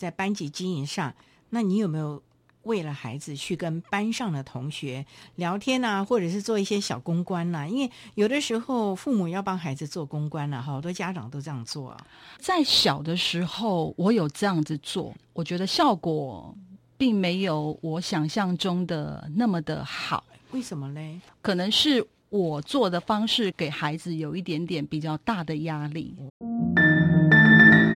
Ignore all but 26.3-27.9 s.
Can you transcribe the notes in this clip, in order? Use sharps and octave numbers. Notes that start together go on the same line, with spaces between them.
A#3
F2
D#3 A6
F2
D#3
A3 A6
A6
A1
A6
A1 A#6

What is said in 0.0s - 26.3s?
在班级经营上，那你有没有为了孩子去跟班上的同学聊天呐，或者是做一些小公关呐？因为有的时候父母要帮孩子做公关了，好多家长都这样做啊。在小的时候，我有这样子做，我觉得效果。并没有我想象中的那么的好，为什么嘞？可能是我做的方式给孩子有一点点比较大的压力。